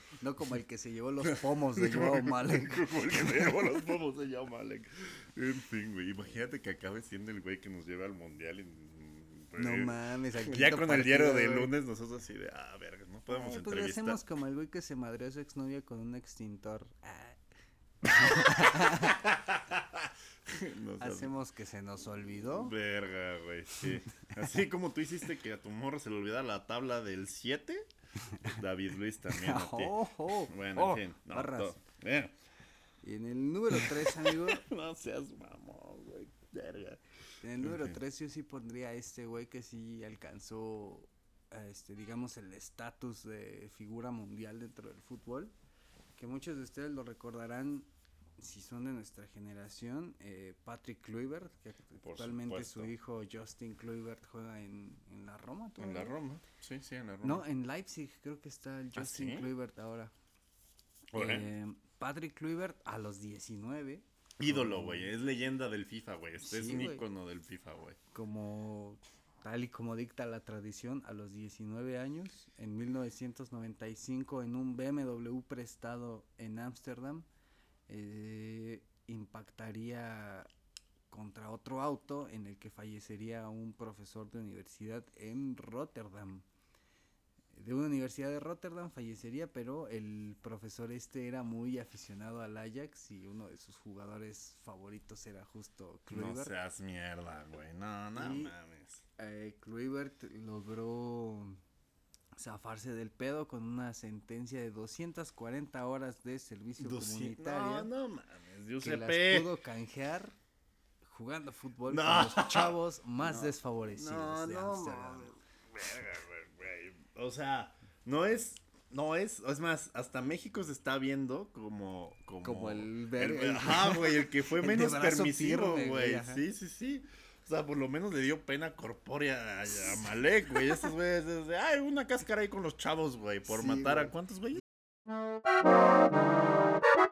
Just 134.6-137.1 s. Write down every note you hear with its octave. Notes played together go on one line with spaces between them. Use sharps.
A3
F#4 E5 G5 F6
F#3 A#3 C4 D#4
D3 E3 G3 D#4
A#4 B4 C#5 D5 A5 A#5
E4 F#4 G#4 E5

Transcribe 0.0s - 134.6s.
No como el que se llevó los pomos de Joao Malek. Como el que se llevó los pomos de Joao Malek. En fin, güey, imagínate que acabe siendo el güey que nos lleva al mundial y... No mames. al Ya con el diario de partido, lunes nosotros así de, ah, verga, no podemos Eh, pues entrevistar. hacemos como el güey que se madreó a su exnovia con un extintor. Ah, No seas hacemos que se nos olvidó. Verga, güey, sí. Así como tú hiciste que a tu morro se le olvidara la tabla del 7, David Luis también ti. Oh, oh, Bueno, oh, en fin. No, barras. Bien. Y en el número 3, amigo. No seas mamón, güey. Verga. En el número Ok. 3 yo sí pondría a este güey que sí alcanzó, este, digamos, el estatus de figura mundial dentro del fútbol. Que muchos de ustedes lo recordarán si son de nuestra generación. eh, Patrick Kluivert, que Por actualmente su hijo Justin Kluivert juega en, en la Roma. En la. Roma. Sí, sí, en la Roma. No, en Leipzig creo que está el ¿Ah, Justin sí? Kluivert ahora. Eh, Patrick Kluivert a los 19 Ídolo, güey. Es leyenda del FIFA, güey. Este es un ícono del FIFA, güey. como tal y como dicta la tradición, a los 19 años, en 1995, en un BMW prestado en Ámsterdam, eh, impactaría contra otro auto en el que fallecería un profesor de universidad en Rotterdam. De una universidad de Rotterdam fallecería, pero el profesor este era muy aficionado al Ajax y uno de sus jugadores favoritos era justo No Kluivert. seas mierda, güey. No, no Y- mames. eh, Kluivert logró zafarse del pedo con una sentencia de 240 horas de servicio Doci- comunitario No, no mames. que las pudo canjear jugando fútbol No. con los chavos más No. desfavorecidos No, de no, güey. O sea, no es. No es, es más, hasta México se está viendo como. Como, Como el ver- el- ajá, güey, el que fue el menos permisivo, güey. Sí, sí, sí. O sea, por lo menos le dio pena corpórea a, a Malek, güey. Estos güeyes, ay, una cáscara ahí con los chavos, güey, por Sí, matar a cuántos güeyes.